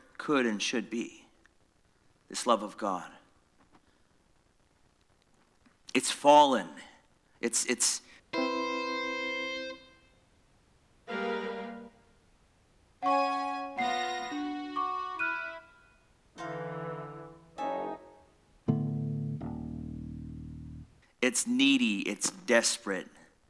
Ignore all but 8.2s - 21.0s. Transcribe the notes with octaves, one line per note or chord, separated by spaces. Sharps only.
C4 E4 B4 C5 B5
G3 G#3 A#3 A#4 B4 F5
C#4 F#5 G#5 C#6
B3 F4 F#5 A#6 C7
D4 F#4
C#6 D6
E4 F6 F#6 D#7
D3 E3 D#4 C5 F5
F#1 D#4 C#5 E5 G#5 A5
A2 D3 A3 B3
D#1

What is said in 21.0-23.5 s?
it's needy. It's desperate.